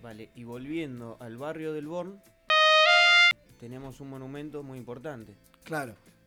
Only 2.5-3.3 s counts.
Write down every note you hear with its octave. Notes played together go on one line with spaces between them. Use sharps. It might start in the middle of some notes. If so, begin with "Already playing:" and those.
Already playing: D#5
F5